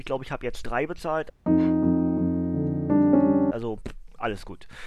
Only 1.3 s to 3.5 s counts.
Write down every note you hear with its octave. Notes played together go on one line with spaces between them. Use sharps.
F2 D#4
F2
F2
D3
G3 D4
C#4
G3